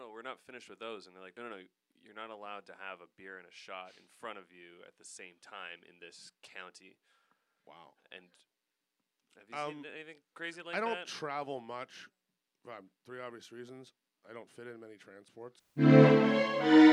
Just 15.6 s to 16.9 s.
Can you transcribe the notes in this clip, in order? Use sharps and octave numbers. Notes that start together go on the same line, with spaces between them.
D3 A3 C4 E4 C5
C#5 C6
D#4 A#4 F#5 B5 A6